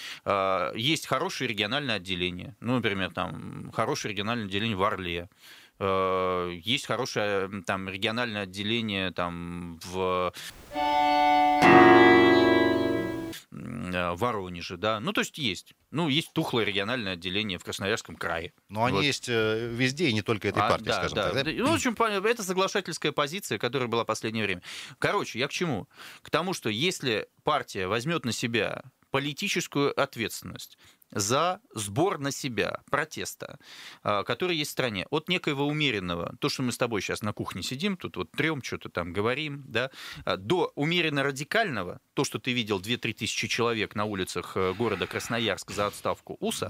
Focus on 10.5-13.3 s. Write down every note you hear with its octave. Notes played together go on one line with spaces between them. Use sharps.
D4 F#5
F#2 A#2 C#3 E4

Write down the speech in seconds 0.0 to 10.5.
Э, есть хорошее региональное отделение. Ну, например, там хорошее региональное отделение в Орле. Э, есть хорошее там региональное отделение там в